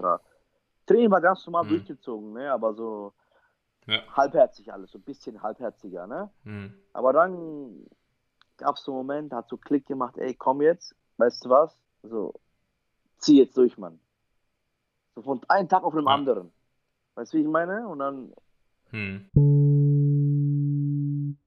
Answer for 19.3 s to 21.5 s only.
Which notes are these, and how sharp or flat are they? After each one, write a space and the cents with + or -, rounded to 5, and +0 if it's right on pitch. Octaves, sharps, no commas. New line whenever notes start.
D3 -35